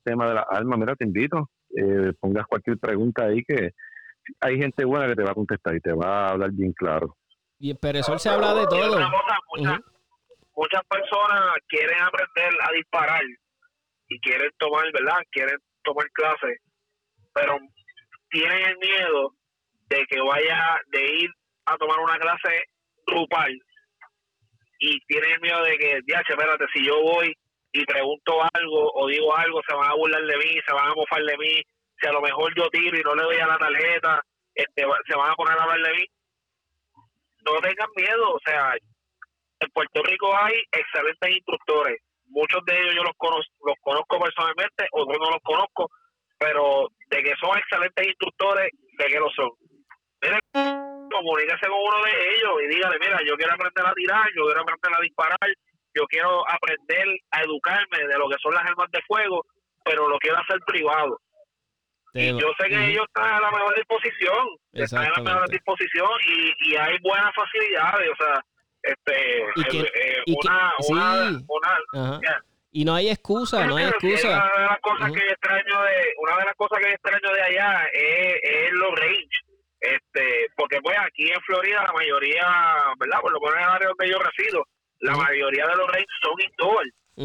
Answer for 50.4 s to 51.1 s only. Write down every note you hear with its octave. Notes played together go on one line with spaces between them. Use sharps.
C#4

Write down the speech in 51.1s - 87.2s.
comuníquese con uno de ellos y dígale, mira, yo quiero aprender a tirar, yo quiero aprender a disparar, yo quiero aprender a educarme de lo que son las armas de fuego, pero lo quiero hacer privado. Y yo sé que ellos están a la mejor disposición, están a la mejor disposición y, y hay buenas facilidades, o sea, este y y no hay excusa no hay excusa. una de las cosas que extraño de una de las cosas que extraño de allá es, es los range este porque pues aquí en Florida la mayoría verdad por lo menos en el área donde yo resido la mayoría de los ranges son indoor.